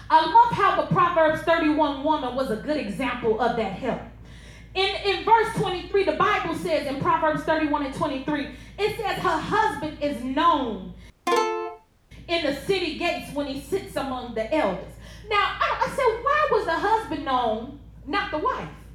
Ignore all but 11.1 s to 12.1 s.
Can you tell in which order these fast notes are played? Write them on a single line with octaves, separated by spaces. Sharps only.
F4 A#4 A4